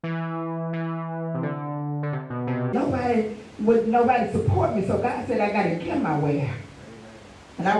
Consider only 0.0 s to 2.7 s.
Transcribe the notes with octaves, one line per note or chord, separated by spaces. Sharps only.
E3
E3
C3
D3
D3
C3
B2
C3